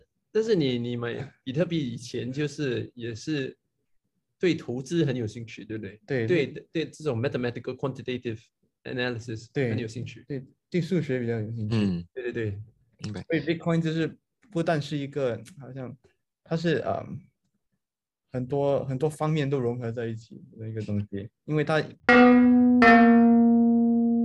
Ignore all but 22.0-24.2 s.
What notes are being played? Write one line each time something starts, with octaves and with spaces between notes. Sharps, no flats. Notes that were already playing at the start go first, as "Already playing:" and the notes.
B3
A#3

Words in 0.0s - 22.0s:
但是你你们比特币以前就是也是对投资很有兴趣，对不对？对对对，这种 mathematical quantitative analysis 对很有兴趣。对对数学比较有兴趣，嗯，对对对，明白。所以 Bitcoin 就是 不但是一个好像它是呃很多很多方面都融合在一起的一个东西，因为它